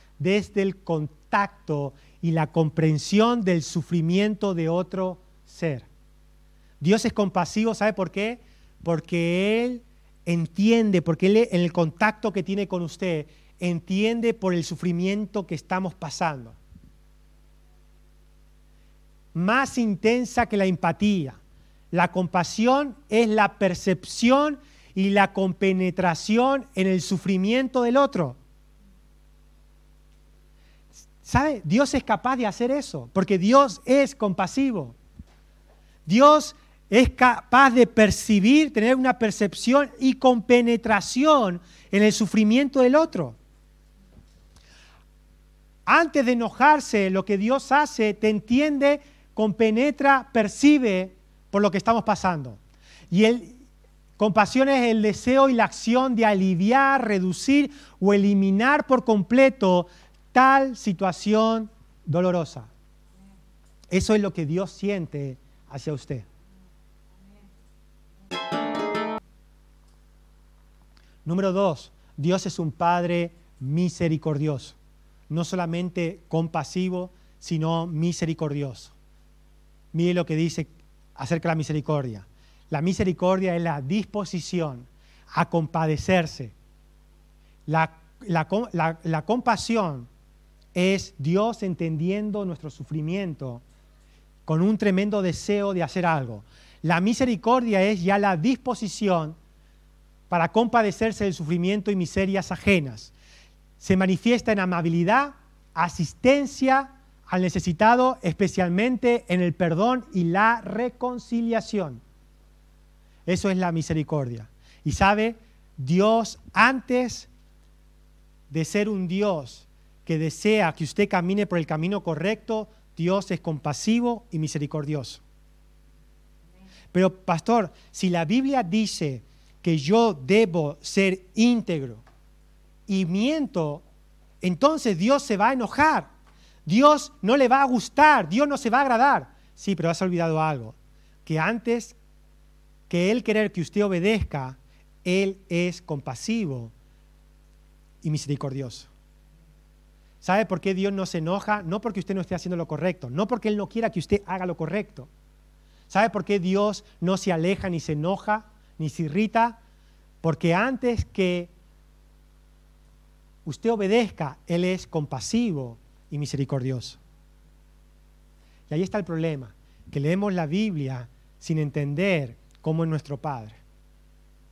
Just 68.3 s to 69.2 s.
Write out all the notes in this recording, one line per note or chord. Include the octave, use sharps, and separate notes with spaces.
C5 E5 G#5 A5
A3 A#3 D4
D#4 G#4
A3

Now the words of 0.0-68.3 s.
desde el contacto y la comprensión del sufrimiento de otro ser. Dios es compasivo, ¿sabe por qué? Porque Él entiende, porque Él en el contacto que tiene con usted, entiende por el sufrimiento que estamos pasando. Más intensa que la empatía. La compasión es la percepción y la compenetración en el sufrimiento del otro. ¿Sabe? Dios es capaz de hacer eso, porque Dios es compasivo. Dios es capaz de percibir, tener una percepción y compenetración en el sufrimiento del otro. Antes de enojarse, lo que Dios hace, te entiende, compenetra, percibe por lo que estamos pasando. Y el, compasión es el deseo y la acción de aliviar, reducir o eliminar por completo tal situación dolorosa. Eso es lo que Dios siente hacia usted.